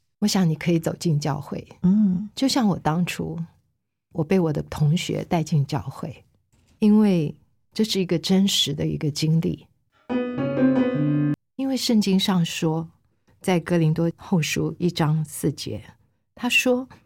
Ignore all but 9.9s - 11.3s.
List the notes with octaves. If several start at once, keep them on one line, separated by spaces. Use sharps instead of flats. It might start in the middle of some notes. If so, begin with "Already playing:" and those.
B3
C#3 C#4
C4
B3
D3